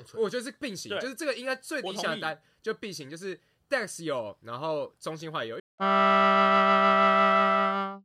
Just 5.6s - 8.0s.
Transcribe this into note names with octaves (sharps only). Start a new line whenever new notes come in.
G3 E5